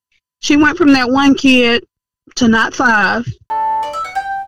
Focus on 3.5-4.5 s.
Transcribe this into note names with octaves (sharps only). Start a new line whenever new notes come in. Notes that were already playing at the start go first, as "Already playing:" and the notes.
Already playing: A3 D4 A4
D5
E5
F#5
G5